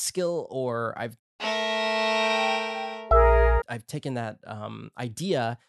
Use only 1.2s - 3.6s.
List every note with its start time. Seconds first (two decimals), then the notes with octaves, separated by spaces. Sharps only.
1.40 A3 A#4
2.15 G5
3.11 A#1 G#4 A#4 E5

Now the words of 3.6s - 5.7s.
I've taken that um, idea